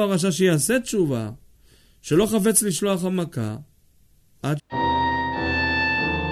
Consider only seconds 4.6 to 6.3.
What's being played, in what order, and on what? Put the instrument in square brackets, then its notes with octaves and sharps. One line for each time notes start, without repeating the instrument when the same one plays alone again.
[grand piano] E1 E2 C3 [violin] A#5
[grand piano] E1 E2 C3 [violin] A5
[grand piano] D#2 D3 F3 A#3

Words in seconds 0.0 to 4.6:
הרשע שיעשה תשובה, שלא חפץ לשלוח המכה, עד